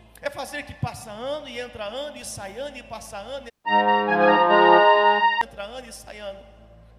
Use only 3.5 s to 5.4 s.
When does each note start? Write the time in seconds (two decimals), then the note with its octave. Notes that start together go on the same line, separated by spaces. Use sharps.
3.66 G#2 A#5
3.87 A#5
4.07 F3 G#5
4.19 G#5
4.28 A#5
4.49 G#3 A#5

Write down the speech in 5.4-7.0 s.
entra ano e sai ano.